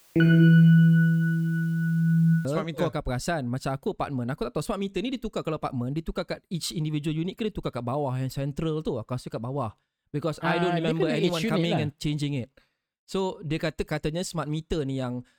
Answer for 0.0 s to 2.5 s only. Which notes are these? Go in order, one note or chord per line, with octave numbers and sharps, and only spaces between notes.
E3 F#6